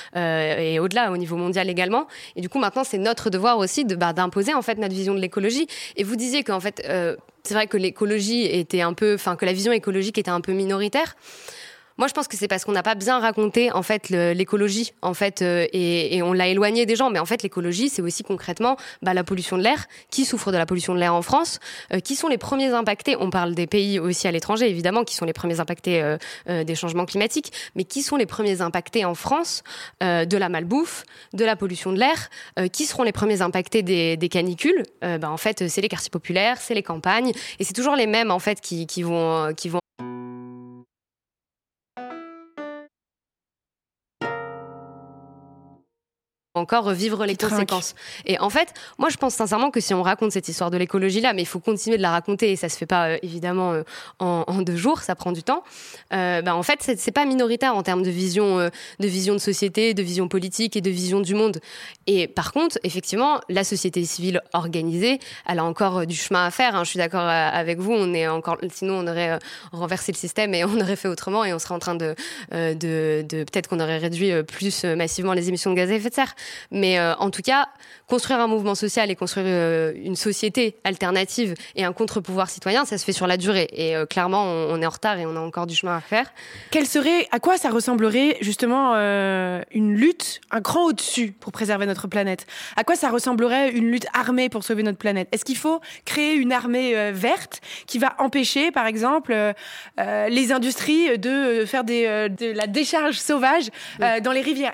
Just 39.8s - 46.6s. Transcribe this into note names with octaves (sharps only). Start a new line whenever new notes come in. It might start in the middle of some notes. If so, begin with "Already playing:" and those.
B2
B3
E4
D4
F2 C#3 A#4 F5